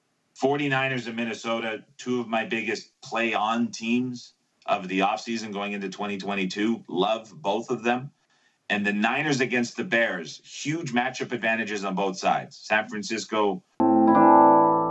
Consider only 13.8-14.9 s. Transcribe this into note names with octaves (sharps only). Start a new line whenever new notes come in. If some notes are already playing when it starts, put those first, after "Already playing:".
Already playing: A2 A3 C4
E4
E3 D4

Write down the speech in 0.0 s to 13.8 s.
49ers and Minnesota, two of my biggest play on teams of the offseason going into 2022. Love both of them. And the Niners against the Bears, huge matchup advantages on both sides. San Francisco